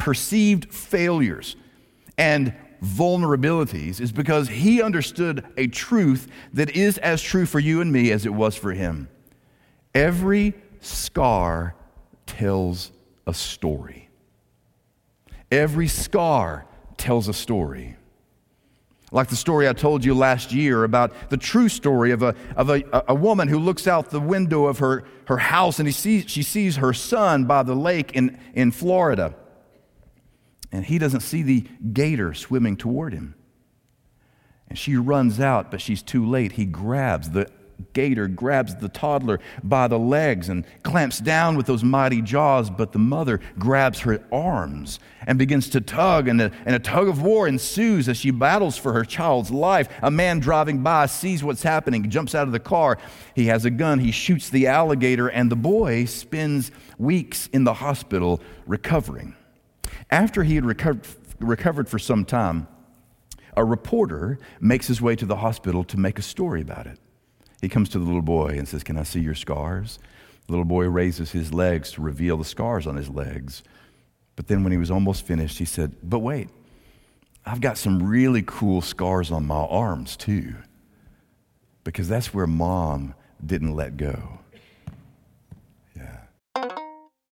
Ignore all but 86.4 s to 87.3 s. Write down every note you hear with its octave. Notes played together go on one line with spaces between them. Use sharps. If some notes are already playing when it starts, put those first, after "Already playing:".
C4
B3
F#3
D#4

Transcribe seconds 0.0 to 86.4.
perceived failures and vulnerabilities is because he understood a truth that is as true for you and me as it was for him. Every scar tells a story. Every scar tells a story. Like the story I told you last year about the true story of a, of a, a woman who looks out the window of her, her house and he sees, she sees her son by the lake in, in Florida. And he doesn't see the gator swimming toward him. And she runs out, but she's too late. He grabs the gator grabs the toddler by the legs and clamps down with those mighty jaws, but the mother grabs her arms and begins to tug, and a, and a tug of war ensues as she battles for her child's life. A man driving by sees what's happening, jumps out of the car. He has a gun, he shoots the alligator, and the boy spends weeks in the hospital recovering. After he had recovered, recovered for some time, a reporter makes his way to the hospital to make a story about it. He comes to the little boy and says, Can I see your scars? The little boy raises his legs to reveal the scars on his legs. But then, when he was almost finished, he said, But wait, I've got some really cool scars on my arms too. Because that's where mom didn't let go. Yeah,